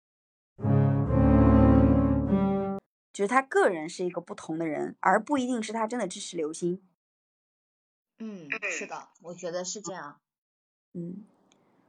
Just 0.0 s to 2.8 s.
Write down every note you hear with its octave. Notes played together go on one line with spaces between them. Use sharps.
G#2 C#3
D2 A2 D3 E3 C4 C#4
G3